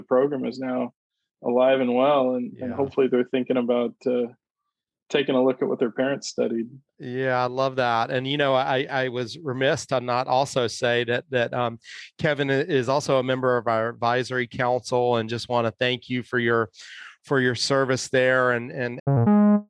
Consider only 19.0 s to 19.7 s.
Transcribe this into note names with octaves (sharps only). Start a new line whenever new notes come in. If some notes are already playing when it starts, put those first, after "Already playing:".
C#3
A#2
G#3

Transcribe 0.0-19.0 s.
program is now alive and well, and, yeah. and hopefully they're thinking about uh, taking a look at what their parents studied. Yeah, I love that. And you know, I I was remiss to not also say that that um, Kevin is also a member of our advisory council, and just want to thank you for your for your service there and and